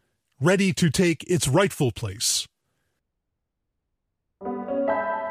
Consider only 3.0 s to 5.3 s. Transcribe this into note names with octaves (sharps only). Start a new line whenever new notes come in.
G3 B3
C#4
E5 G#5 A5 B5 G6